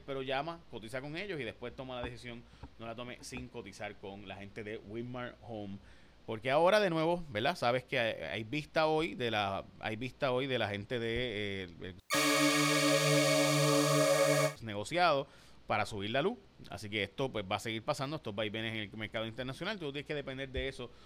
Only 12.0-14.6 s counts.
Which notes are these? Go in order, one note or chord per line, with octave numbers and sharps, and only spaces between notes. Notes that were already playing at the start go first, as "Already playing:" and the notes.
D3 C#5 D#5 D6 C#7